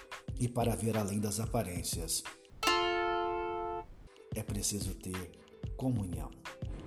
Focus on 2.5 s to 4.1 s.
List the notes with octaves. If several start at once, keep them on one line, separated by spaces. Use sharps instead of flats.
F4 A4